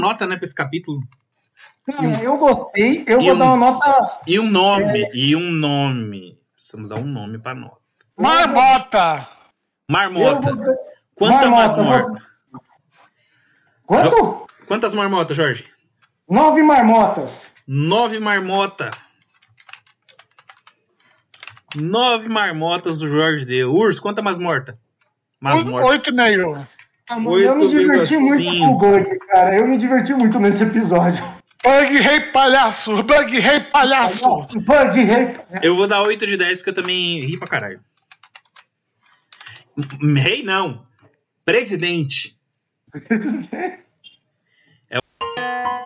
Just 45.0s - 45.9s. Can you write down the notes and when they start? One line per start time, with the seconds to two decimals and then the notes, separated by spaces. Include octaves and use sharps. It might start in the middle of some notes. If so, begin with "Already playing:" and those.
45.21 A#4 C6 F7
45.37 B3
45.65 B5 C6